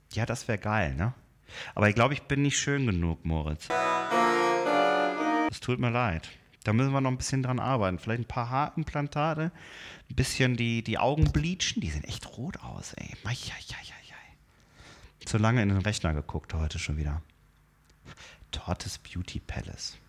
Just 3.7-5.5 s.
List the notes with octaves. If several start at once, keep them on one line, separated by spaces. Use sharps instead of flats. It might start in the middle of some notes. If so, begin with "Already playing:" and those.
Already playing: B2 F#3 B3 E4
D3 F3 A#3
C#3 F#3 B3 D4 F4
A#3 D#4